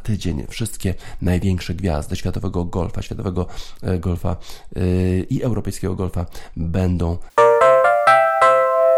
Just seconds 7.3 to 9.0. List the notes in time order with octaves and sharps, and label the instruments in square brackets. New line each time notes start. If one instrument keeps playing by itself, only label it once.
[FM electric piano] A#4 D5
C5 E5
D5 F5
E5 G5
C5 E5